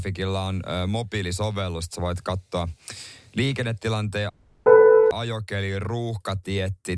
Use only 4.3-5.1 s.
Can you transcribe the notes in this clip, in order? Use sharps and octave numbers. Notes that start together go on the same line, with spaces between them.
A4 B4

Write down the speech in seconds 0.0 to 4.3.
Trafikilla on ö, mobiilisovellus, että sä voit katsoa liikennetilanteen,